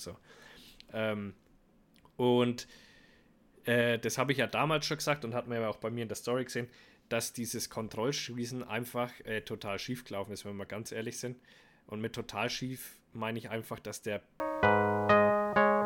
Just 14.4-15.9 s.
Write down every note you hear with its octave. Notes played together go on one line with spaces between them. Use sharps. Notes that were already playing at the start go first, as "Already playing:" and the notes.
Already playing: D#4 C#5
G#2 B4
G#3 D#5
G#3 C#5